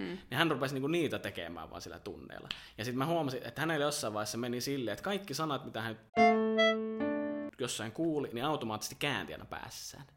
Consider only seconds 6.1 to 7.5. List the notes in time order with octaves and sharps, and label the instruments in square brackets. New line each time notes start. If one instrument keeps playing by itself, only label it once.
[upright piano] A3 [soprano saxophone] F5
[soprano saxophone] E5
[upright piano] D4